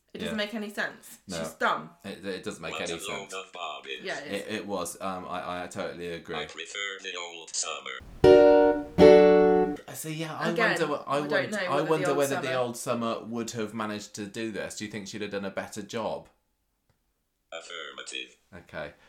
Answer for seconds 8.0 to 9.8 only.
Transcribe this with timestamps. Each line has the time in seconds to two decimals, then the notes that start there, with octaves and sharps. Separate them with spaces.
8.24 D4 F#4 A#4
8.98 F#3 D4 F#4 A4